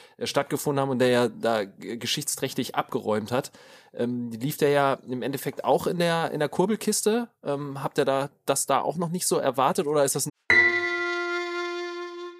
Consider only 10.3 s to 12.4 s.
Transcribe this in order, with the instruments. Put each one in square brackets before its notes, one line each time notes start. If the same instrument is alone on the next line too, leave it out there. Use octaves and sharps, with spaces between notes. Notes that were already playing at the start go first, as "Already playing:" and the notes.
[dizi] F4 [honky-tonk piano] B6 C7